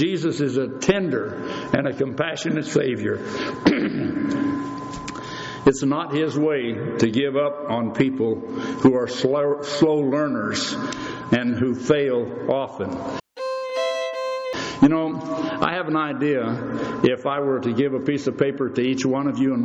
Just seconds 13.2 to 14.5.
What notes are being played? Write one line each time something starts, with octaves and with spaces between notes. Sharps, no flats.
C5
C5 E5
C5